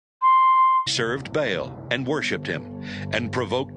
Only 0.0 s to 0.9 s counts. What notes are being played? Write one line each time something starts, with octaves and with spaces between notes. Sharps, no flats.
C6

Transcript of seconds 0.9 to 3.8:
served Baal, and worshipped him, and provoked